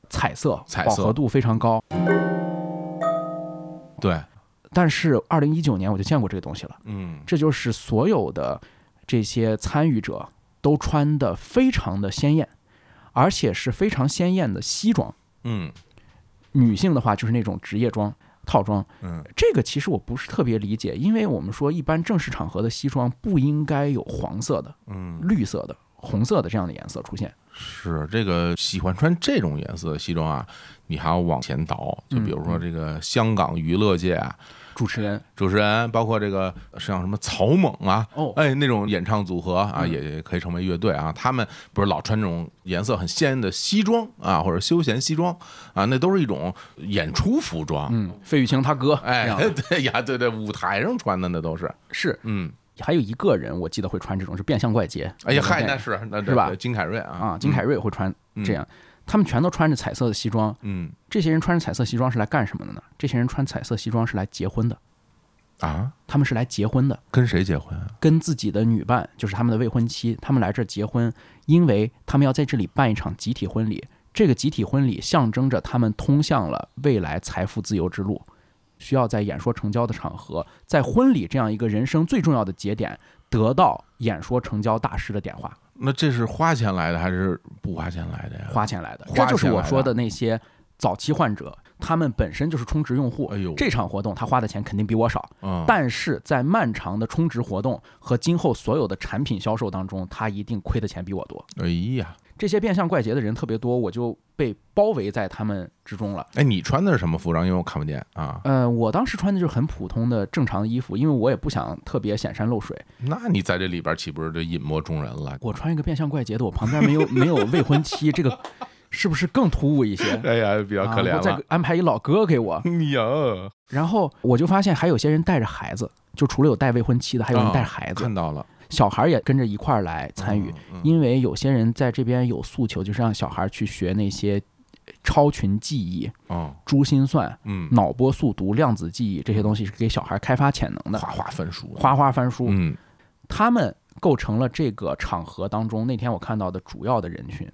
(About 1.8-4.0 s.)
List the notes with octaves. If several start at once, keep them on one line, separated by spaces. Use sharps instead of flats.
D#3 F3 C4
E4 G4 C#5
E5 D#6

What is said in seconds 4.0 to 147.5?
对，但是二零一九年我就见过这个东西了。嗯，这就是所有的这些参与者都穿的非常的鲜艳，而且是非常鲜艳的西装。嗯，女性的话就是那种职业装套装。嗯，这个其实我不是特别理解，因为我们说一般正式场合的西装不应该有黄色的、嗯，绿色的、红色的这样的颜色出现。是这个喜欢穿这种颜色的西装啊，你还要往前倒。就比如说这个香港娱乐界啊，主持人、主持人，包括这个像什么草蜢啊，哦，哎，那种演唱组合啊，也可以成为乐队啊。他们不是老穿这种颜色很鲜艳的西装啊，或者休闲西装啊，那都是一种演出服装。嗯，费玉清他哥，哎，对呀，对对，舞台上穿的那都是是，嗯。还有一个人，我记得会穿这种是变相怪杰。哎呀，嗨，那是那是吧？金凯瑞啊，啊，金凯瑞会穿这样，他们全都穿着彩色的西装。嗯，这些人穿着彩色西装是来干什么的呢？这些人穿彩色西装是来结婚的。啊，他们是来结婚的，跟谁结婚啊？跟自己的女伴，就是他们的未婚妻，他们来这儿结婚，因为他们要在这里办一场集体婚礼。这个集体婚礼象征着他们通向了未来财富自由之路，需要在演说成交的场合，在婚礼这样一个人生最重要的节点，得到演说成交大师的点化。那这是花钱来的还是不花钱来的呀？花钱来的，这就是我说的那些早期患者，他们本身就是充值用户。哎呦这场活动他花的钱肯定比我少，嗯，但是在漫长的充值活动和今后所有的产品销售当中，他一定亏的钱比我多。哎呀，这些变相怪杰的人特别多，我就被包围在他们之中了。哎，你穿的是什么服装？因为我看不见啊。呃，我当时穿的就是很普通的正常的衣服，因为我也不想特别显山露水。那你在这里边岂不是就隐没众人了？我穿一个变相怪杰的，我旁边没有 没有未婚妻，这个是不是更突兀一些？哎呀，比较可怜再。安排一老哥给我， 哎呀，然后我就发现还有些人带着孩子，就除了有带未婚妻的，还有人带着孩子，看到了小孩也跟着一块儿来参与。因为有些人在这边有诉求，就是让小孩去学那些超群记忆、哦，珠心算、嗯，脑波速读、量子记忆这些东西是给小孩开发潜能的。哗哗翻书，花花翻书，嗯他们构成了这个场合当中那天我看到的主要的人群。